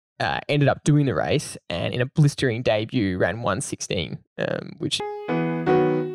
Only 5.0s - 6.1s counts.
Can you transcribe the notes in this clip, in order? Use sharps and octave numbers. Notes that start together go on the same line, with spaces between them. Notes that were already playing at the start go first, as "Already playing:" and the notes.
Already playing: G#4
E3 B3
D#3 F#3 B3 F#4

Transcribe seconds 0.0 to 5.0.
uh, ended up doing the race and in a blistering debut ran 116, um, which